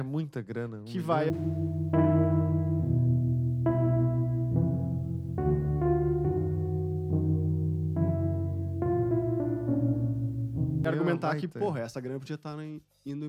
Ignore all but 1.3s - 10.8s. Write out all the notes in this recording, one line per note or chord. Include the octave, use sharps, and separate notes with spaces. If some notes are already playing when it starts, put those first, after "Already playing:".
Already playing: F#2 D#3 E4
F#2 D#3 E4
E2 B2
C2 B2 E4
F2 C3 E3
D2 D3 F#4
F4
F#2 D#3 F#4
F#2 D#3
F#2 C#3 E3 E4
C2 A#2 F4
E4
D4
C2 A#2 C#4
E2 C3 D#3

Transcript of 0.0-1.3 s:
é muita grana. Um que vai